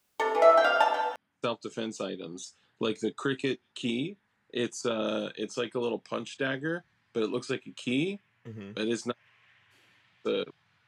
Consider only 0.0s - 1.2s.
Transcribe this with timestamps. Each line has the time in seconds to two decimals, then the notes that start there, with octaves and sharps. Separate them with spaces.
0.20 C3 A4
0.35 E3
0.42 E5
0.50 C3
0.57 G5
0.64 C3 F5
0.80 C3 A5
0.94 B3 G5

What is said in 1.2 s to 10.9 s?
self defense items, like the cricket key. It's uh, it's like a little punch dagger, but it looks like a key, hmm but it's not. The,